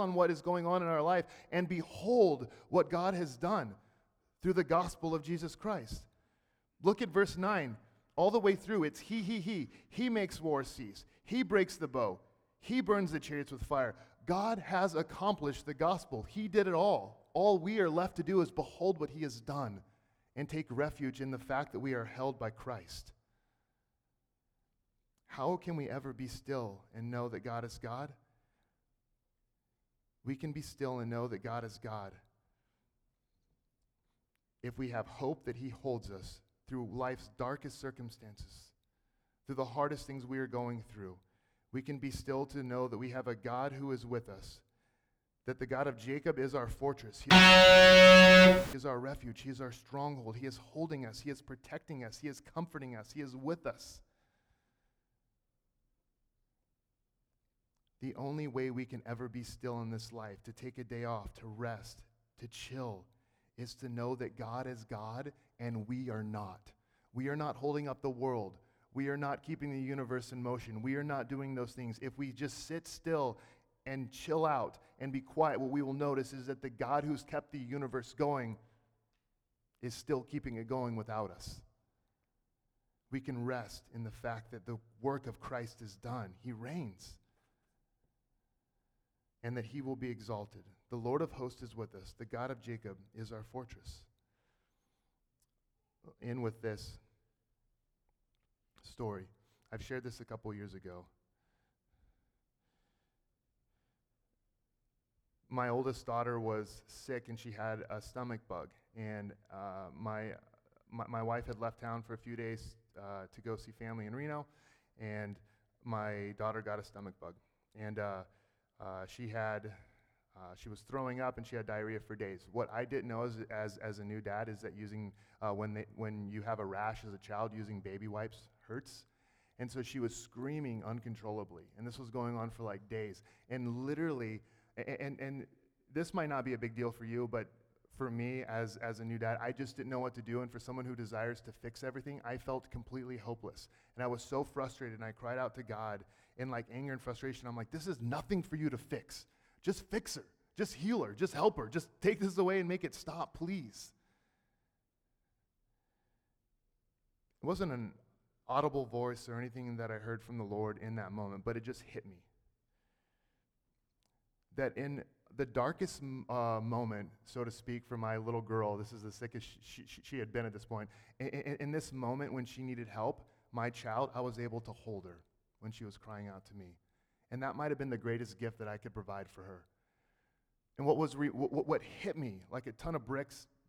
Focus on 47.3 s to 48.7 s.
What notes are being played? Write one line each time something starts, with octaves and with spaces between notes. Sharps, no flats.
F#3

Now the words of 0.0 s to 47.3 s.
on what is going on in our life, and behold what God has done through the gospel of Jesus Christ. Look at verse 9. All the way through, it's He, He, He. He makes war cease, He breaks the bow, He burns the chariots with fire. God has accomplished the gospel, He did it all. All we are left to do is behold what he has done and take refuge in the fact that we are held by Christ. How can we ever be still and know that God is God? We can be still and know that God is God if we have hope that He holds us through life's darkest circumstances, through the hardest things we are going through. We can be still to know that we have a God who is with us that the God of Jacob is our fortress. He